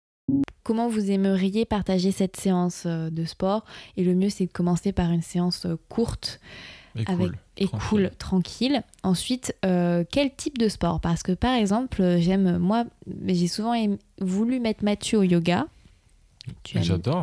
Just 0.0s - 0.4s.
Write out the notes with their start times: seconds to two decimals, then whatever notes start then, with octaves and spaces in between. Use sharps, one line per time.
0.28 C#3